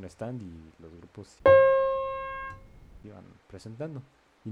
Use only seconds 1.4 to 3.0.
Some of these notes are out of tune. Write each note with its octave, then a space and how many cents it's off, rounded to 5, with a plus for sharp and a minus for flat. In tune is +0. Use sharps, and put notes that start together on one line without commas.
C5 +40